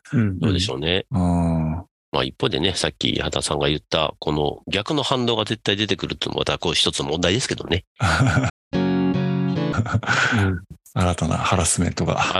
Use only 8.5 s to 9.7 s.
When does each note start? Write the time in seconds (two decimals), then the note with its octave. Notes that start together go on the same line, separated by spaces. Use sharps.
8.73 F#2 C#3 F#3 A#3 C#4
9.14 F#2 C#3 F#3 A#3 C#4
9.55 C#3 E3 A3 D4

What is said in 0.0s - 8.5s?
うんどうでしょうね。うん。まあ一方でね、さっき畑さんが言った、この逆の反応が絶対出てくるっていうのもまたこう一つ問題ですけどね。